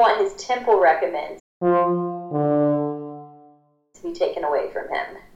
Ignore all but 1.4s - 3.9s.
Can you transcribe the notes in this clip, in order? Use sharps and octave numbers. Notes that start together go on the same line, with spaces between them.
F3
D3